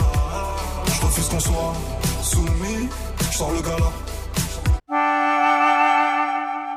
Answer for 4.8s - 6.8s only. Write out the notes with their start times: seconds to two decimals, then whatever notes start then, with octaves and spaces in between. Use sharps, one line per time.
4.90 D4 F#5 G5 E6